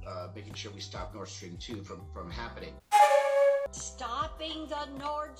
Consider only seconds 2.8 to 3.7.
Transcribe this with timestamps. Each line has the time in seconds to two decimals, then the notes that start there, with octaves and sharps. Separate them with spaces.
2.92 G#5
3.01 D5
3.09 C#5